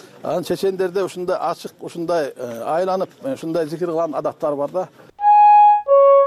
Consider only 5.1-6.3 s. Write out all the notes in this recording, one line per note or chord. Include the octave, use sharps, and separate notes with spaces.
G#5
C#5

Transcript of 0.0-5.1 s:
Анан чечендерде ушундай ачык ушундай айланып ушундай зикир кылган адаттары бар да.